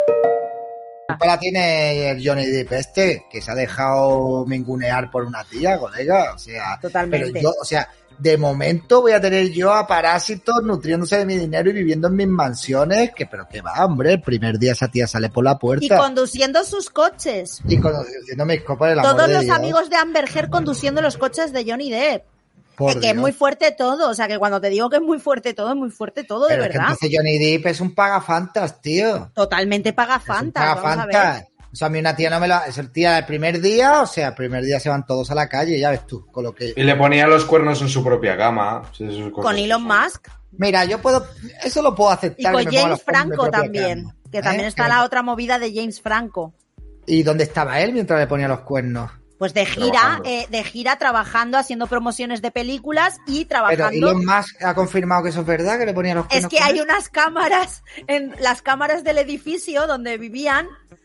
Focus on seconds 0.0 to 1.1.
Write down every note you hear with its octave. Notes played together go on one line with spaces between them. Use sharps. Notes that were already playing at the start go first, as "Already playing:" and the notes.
Already playing: D5
A#4
F5